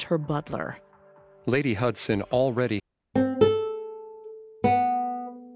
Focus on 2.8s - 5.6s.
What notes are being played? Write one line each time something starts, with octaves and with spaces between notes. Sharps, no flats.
C4
A4
B3